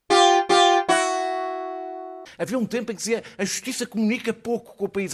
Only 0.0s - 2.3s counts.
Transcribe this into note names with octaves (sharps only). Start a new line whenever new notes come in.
F4 G4
F4 G4
E4 F#4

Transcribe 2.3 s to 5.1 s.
Havia um tempo em que dizia a justiça comunica pouco com o país.